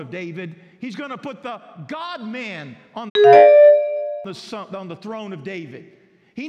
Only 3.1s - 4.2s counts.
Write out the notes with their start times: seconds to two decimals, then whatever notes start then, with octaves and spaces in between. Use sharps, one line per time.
3.15 G#4
3.24 F5
3.33 D5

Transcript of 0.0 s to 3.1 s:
of David. He's going to put the God man on